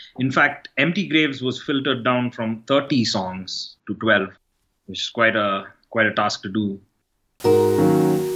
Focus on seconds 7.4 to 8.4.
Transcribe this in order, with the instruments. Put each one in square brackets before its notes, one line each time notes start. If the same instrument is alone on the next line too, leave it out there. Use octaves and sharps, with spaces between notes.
[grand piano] G#2 [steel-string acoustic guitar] F#4 A#4
[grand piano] D#3 F#3 A#3 C#4